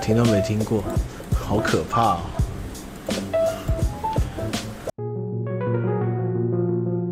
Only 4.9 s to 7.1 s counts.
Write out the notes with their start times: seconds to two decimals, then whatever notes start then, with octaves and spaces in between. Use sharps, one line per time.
4.98 A#2 G#4
5.16 F#3
5.33 A#2
5.47 F#3 C#5
5.61 B4
5.67 A#2
5.74 A#4
5.84 F#3 G#4
6.01 A#2 F#4
6.19 F3
6.35 A#2
6.52 F3
6.69 A#2
6.86 F3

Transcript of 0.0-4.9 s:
听都没听过，好可怕哦。